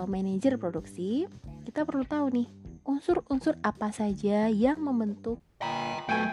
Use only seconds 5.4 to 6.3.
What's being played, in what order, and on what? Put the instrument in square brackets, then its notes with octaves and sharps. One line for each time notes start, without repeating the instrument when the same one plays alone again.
[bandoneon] A#2 B5 [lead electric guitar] G5 A#5
[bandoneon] F2 B2 [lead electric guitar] F#3 A3 [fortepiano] G5 G#5